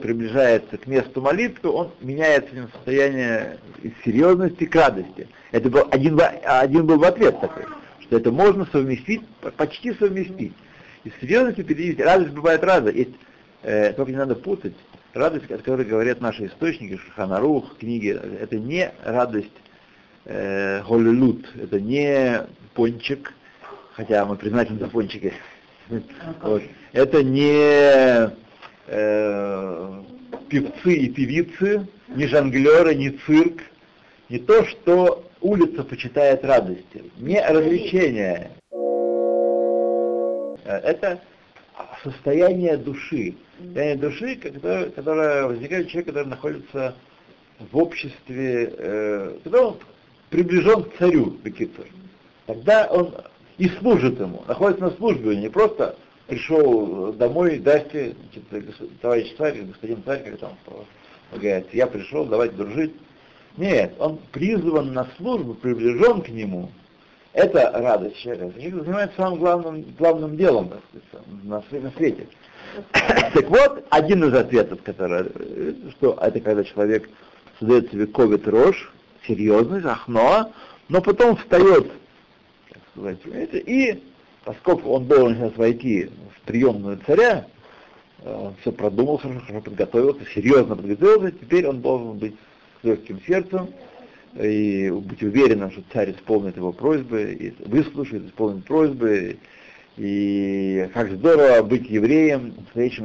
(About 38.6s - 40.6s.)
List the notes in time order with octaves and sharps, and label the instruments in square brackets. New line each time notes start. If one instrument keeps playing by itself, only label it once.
[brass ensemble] A3 D4 F4 B4 C#5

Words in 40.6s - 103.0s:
э, это состояние души. Состояние души, которое, которое возникает у человека, который находится в обществе, э, когда он приближен к царю, Бекитур. Тогда он и служит ему, находится на службе, не просто пришел домой, значит, гос- товарищ царь, господин царь, как там говорят, я пришел, давайте дружить. Нет, он призван на службу, приближен к нему. Это радость человека. Человек занимается самым главным, главным делом на, на свете. так вот, один из ответов, который, что это когда человек создает себе ковид рожь, серьезность, ахно, но потом встает, как сказать, и поскольку он должен сейчас войти в приемную царя, э, он все продумал, хорошо, хорошо подготовился, серьезно подготовился, теперь он должен быть с легким сердцем и быть уверенным, что царь исполнит его просьбы, и выслушает, исполнит просьбы, и как здорово быть евреем, стоящим